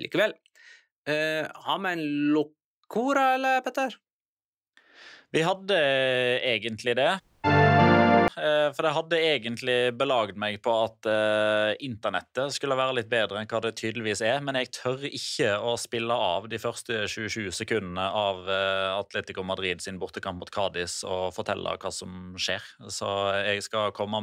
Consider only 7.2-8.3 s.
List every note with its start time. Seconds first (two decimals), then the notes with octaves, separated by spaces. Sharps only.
7.44 G2 D3 A3 F5 A5
7.78 G2 F3 A#3 D4 D5 F5